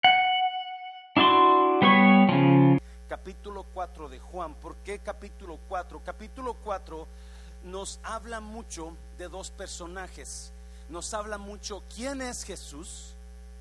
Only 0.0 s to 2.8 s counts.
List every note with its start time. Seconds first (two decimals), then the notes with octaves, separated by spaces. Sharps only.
0.04 F#5
1.17 D4 E4 F#4 D5 C6
1.82 G3 B3 B4 C#5 C#6
2.29 C#3 F3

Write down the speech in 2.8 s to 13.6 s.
Capítulo 4 de Juan. ¿Por qué capítulo 4? Capítulo 4 nos habla mucho de dos personajes. Nos habla mucho quién es Jesús